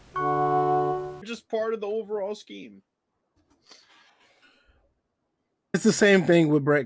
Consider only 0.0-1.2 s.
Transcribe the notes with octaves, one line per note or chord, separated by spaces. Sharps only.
D3 F#4 C#6 F#6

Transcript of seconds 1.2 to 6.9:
just part of the overall scheme. It's the same thing with Brett